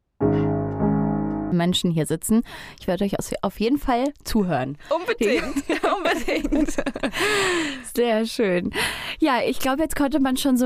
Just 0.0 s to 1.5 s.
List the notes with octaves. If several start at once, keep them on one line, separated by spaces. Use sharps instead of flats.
G#1 G#2 G#3 C#4
G#1 G#2 G#3 C#4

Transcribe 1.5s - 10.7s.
Menschen hier sitzen. Ich werde euch auf jeden Fall zuhören. Unbedingt, unbedingt. Sehr schön. Ja, ich glaube, jetzt konnte man schon so,